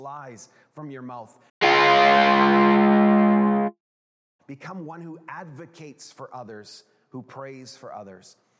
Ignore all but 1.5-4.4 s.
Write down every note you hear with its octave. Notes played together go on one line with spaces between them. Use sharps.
G#3 F4